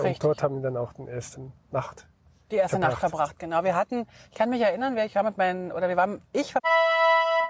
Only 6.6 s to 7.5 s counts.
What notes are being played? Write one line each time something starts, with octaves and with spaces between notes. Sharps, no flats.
E5 B5